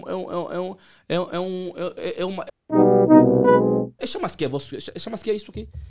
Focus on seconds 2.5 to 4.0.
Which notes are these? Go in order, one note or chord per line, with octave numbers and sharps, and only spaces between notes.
B1 B2 G3 B3 D#4
C2 B2 B3 D#4
B1 B2 G#3 C4 B4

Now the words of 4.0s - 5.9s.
Chama-se que? Chama-se que é isso aqui?